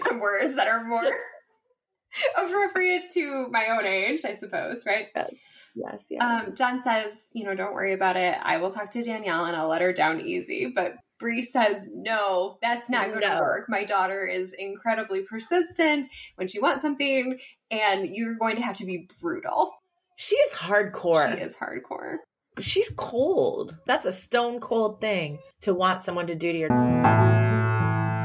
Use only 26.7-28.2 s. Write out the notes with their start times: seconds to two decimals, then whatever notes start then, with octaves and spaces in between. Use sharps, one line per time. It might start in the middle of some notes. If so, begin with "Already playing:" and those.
Already playing: B2 A3
26.88 E3
27.04 A2
27.19 F#4
27.50 A3
27.80 E3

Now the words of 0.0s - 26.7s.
some words that are more appropriate to my own age, I suppose. Right? yes, yes, yes. Um, John says, you know, don't worry about it. I will talk to Danielle and I'll let her down easy. But Bree says, no, that's not going to No. work. My daughter is incredibly persistent when she wants something, and you're going to have to be brutal. she is hardcore. She is hardcore. she's cold. That's a stone cold thing to want someone to do to your